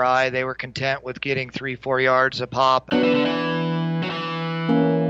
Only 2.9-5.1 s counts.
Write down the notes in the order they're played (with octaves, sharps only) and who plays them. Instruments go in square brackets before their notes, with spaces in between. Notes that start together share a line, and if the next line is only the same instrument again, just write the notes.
[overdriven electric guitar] F#3 [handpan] B3 D4
[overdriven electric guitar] E3
D3
E3
F#3
E3
[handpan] A#3 C#4